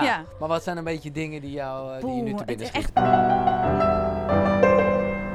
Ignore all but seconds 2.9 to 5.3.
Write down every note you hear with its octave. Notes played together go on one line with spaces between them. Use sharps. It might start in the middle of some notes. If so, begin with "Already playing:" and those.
B1 B2 G3 F#5
E5
F#5
G5
F#5
E1 E2 D3 G3 E5
E5
G1 G2 E3 G3 D5
D5
C5
C5